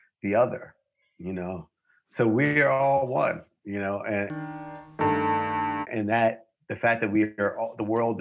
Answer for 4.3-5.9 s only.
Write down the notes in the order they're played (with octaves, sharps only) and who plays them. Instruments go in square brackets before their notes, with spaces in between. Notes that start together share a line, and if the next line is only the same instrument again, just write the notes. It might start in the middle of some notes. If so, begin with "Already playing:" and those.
Already playing: [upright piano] D#3 D4
G2 D#3 A3